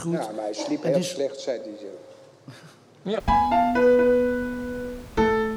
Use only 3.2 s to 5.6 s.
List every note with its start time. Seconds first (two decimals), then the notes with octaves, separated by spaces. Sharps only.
3.28 B3 G#5 B5
3.51 F5 A5
3.75 B4
3.99 B4
5.17 A3 A4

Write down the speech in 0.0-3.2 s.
goed. Ja, maar hij sliep En heel dus- slecht, zei hij zo. Ja.